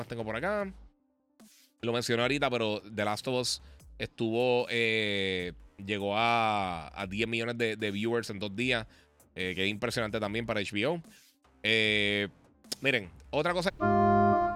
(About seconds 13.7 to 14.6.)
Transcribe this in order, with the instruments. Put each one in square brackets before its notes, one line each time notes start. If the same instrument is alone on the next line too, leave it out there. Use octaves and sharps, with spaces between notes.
[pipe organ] G#2 G#3 G4 [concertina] F4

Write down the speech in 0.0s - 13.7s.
más tengo por acá. Lo mencioné ahorita, pero The Last of Us estuvo. llegó a, 10 millones de viewers en dos días. Eh, que es impresionante también para HBO. Eh, miren, otra cosa